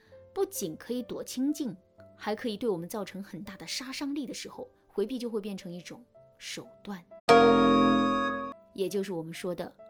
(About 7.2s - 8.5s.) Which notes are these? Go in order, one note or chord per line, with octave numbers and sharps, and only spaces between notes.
F1 A#4 C#5 F5 D#6